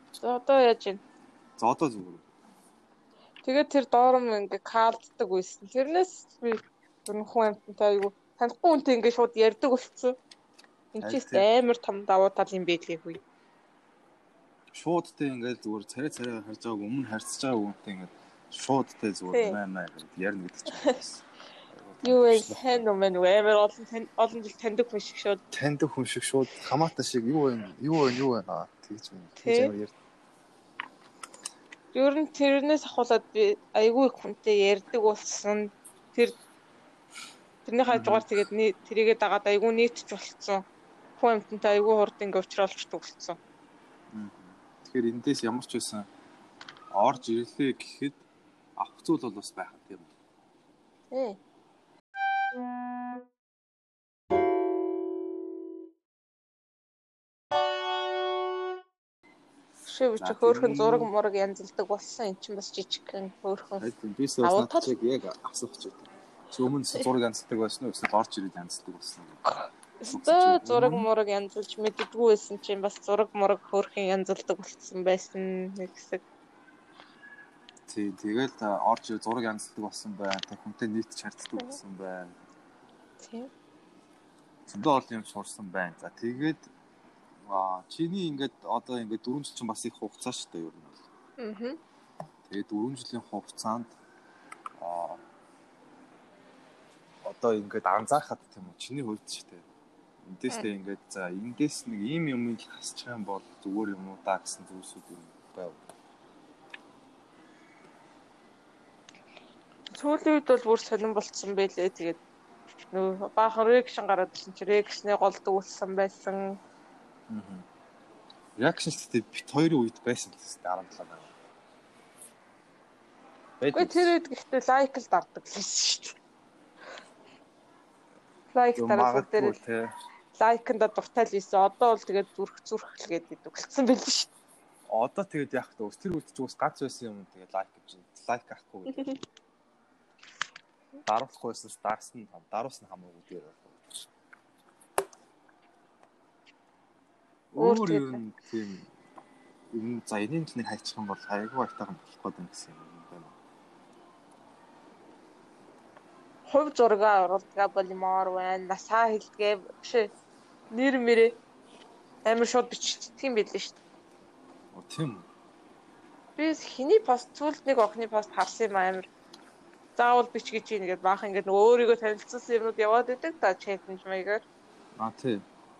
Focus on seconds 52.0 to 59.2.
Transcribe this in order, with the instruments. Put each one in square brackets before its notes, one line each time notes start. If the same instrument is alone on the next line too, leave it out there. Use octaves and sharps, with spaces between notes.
[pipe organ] G5
B3
[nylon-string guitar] E4 F#4 G4 A4 C#5 F5
[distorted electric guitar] F#4 [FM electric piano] D5 F#5 A5